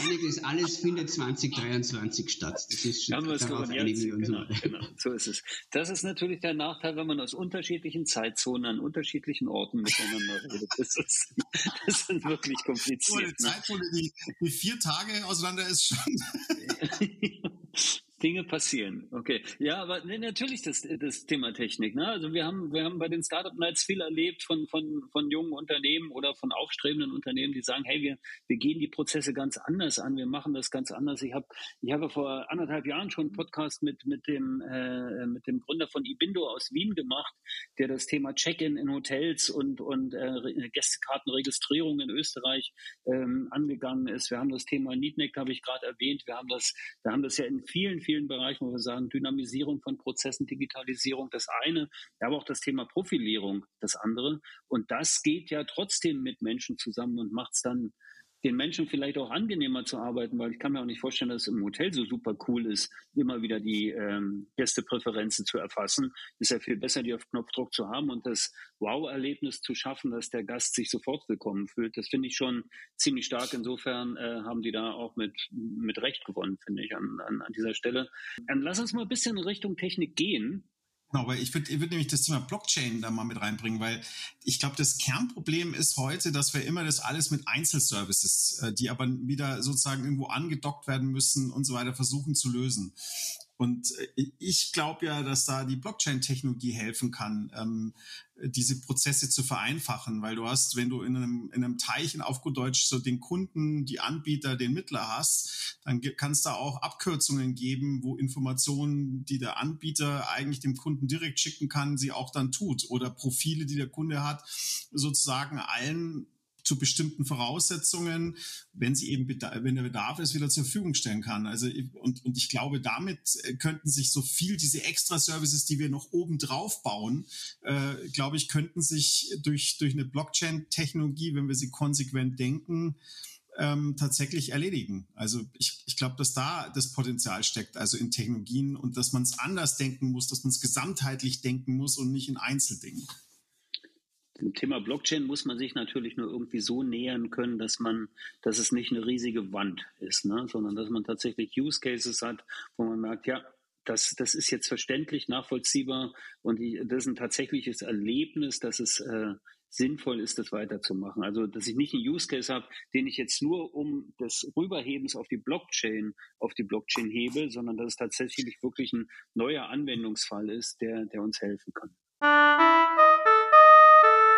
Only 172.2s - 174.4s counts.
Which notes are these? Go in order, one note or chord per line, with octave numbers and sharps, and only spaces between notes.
D4
E4
D#5
A4
D#5
A4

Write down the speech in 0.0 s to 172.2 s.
Einig, alles findet 2023 statt. Das ist schon haben wir es gewonnen. Ja, genau, genau, so ist es. Das ist natürlich der Nachteil, wenn man aus unterschiedlichen Zeitzonen an unterschiedlichen Orten miteinander redet. Das ist, das ist wirklich kompliziert. So eine ne? Zeitzone, die, die vier Tage auseinander ist schon. Dinge passieren. Okay. Ja, aber nee, natürlich das, das Thema Technik. Ne? Also wir haben, wir haben bei den Startup Nights viel erlebt von, von, von jungen Unternehmen oder von aufstrebenden Unternehmen, die sagen, hey, wir, wir gehen die Prozesse ganz anders an, wir machen das ganz anders. Ich habe ich habe vor anderthalb Jahren schon einen Podcast mit, mit, dem, äh, mit dem Gründer von Ibindo aus Wien gemacht, der das Thema Check-in in Hotels und, und äh, Gästekartenregistrierung in Österreich ähm, angegangen ist. Wir haben das Thema Neatneck, habe ich gerade erwähnt. Wir haben das, wir haben das ja in vielen, vielen Bereichen, wo wir sagen, Dynamisierung von Prozessen, Digitalisierung das eine, aber auch das Thema Profilierung das andere. Und das geht ja trotzdem mit Menschen zusammen und macht es dann den Menschen vielleicht auch angenehmer zu arbeiten, weil ich kann mir auch nicht vorstellen, dass es im Hotel so super cool ist, immer wieder die ähm, Gästepräferenzen zu erfassen. Ist ja viel besser, die auf Knopfdruck zu haben und das Wow-Erlebnis zu schaffen, dass der Gast sich sofort willkommen fühlt. Das finde ich schon ziemlich stark. Insofern äh, haben die da auch mit, mit Recht gewonnen, finde ich, an, an, an dieser Stelle. Ähm, lass uns mal ein bisschen in Richtung Technik gehen. Genau, aber ich würde ich würd nämlich das Thema Blockchain da mal mit reinbringen, weil ich glaube, das Kernproblem ist heute, dass wir immer das alles mit Einzelservices, äh, die aber wieder sozusagen irgendwo angedockt werden müssen und so weiter, versuchen zu lösen. Und äh, ich glaube ja, dass da die Blockchain-Technologie helfen kann, ähm, diese Prozesse zu vereinfachen, weil du hast, wenn du in einem, in einem Teich auf gut Deutsch so den Kunden, die Anbieter, den Mittler hast, dann kannst du auch Abkürzungen geben, wo Informationen, die der Anbieter eigentlich dem Kunden direkt schicken kann, sie auch dann tut. Oder Profile, die der Kunde hat, sozusagen allen zu bestimmten Voraussetzungen, wenn sie eben, wenn der Bedarf ist, wieder zur Verfügung stellen kann. Also, und, und ich glaube, damit äh, könnten sich so viel diese Extra-Services, die wir noch oben drauf bauen, äh, glaube ich, könnten sich durch, durch eine Blockchain-Technologie, wenn wir sie konsequent denken, ähm, tatsächlich erledigen. Also ich, ich glaube, dass da das Potenzial steckt, also in Technologien und dass man es anders denken muss, dass man es gesamtheitlich denken muss und nicht in Einzeldingen dem Thema Blockchain muss man sich natürlich nur irgendwie so nähern können, dass man, dass es nicht eine riesige Wand ist, ne? sondern dass man tatsächlich Use Cases hat, wo man merkt, ja, das, das ist jetzt verständlich, nachvollziehbar und die, das ist ein tatsächliches Erlebnis, dass es äh, sinnvoll ist, das weiterzumachen. Also, dass ich nicht einen Use Case habe, den ich jetzt nur um des Rüberhebens auf die Blockchain, auf die Blockchain hebe, sondern dass es tatsächlich wirklich ein neuer Anwendungsfall ist, der, der uns helfen kann.